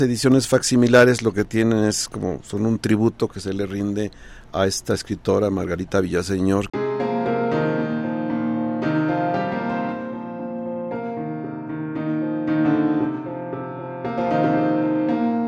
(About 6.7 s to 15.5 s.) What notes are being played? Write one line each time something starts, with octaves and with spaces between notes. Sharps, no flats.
C3 G#3 G#4
F3 A#3 A#4
C3 A#3 A#4
D#3 F3 D#4
A#2
F3
A#2
F3
C3 D#3 D#4
F3 F4
C3 G3 G4
A#3 A#4
F3
C4 C5
A#2
F3
A#2
F3
C3 A#3 A#4
D#3
C3
D#3
A#2 D#3 D#4
F3
A#2 D#3 D#4
D3 D4
F3
C3
F3
C3
F3
C3 A#3
F3 F4
D#3 F3 D#4
C3 C4
C3
F3
A#2 A#3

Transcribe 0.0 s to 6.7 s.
ediciones facsimilares lo que tienen es como, son un tributo que se le rinde a esta escritora Margarita Villaseñor